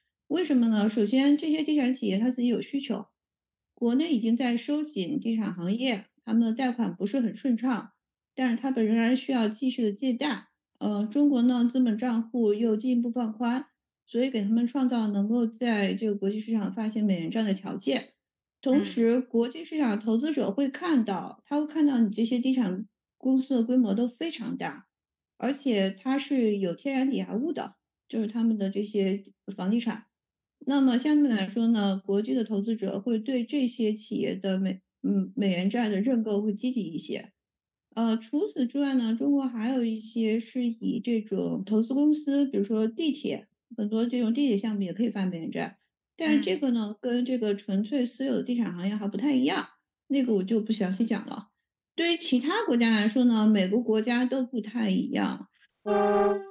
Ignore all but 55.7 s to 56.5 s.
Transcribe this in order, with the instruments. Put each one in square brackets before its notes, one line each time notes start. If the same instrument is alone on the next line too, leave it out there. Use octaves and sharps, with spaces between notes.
[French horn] G#3 [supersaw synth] G4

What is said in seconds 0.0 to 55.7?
为什么呢？首先，这些地产企业它自己有需求，国内已经在收紧地产行业，他们的贷款不是很顺畅，但是他们仍然需要继续的借贷。呃，中国呢，资本账户又进一步放宽。所以给他们创造能够在这个国际市场发行美元债的条件，同时国际市场投资者会看到，他会看到你这些地产公司的规模都非常大，而且它是有天然抵押物的，就是他们的这些房地产。那么相对来说呢，国际的投资者会对这些企业的美嗯美元债的认购会积极一些。呃，除此之外呢，中国还有一些是以这种投资公司，比如说地铁。很多这种地铁项目也可以发美元债，但是这个呢，跟这个纯粹私有的地产行业还不太一样，那个我就不详细讲了。对于其他国家来说呢，每个国家都不太一样。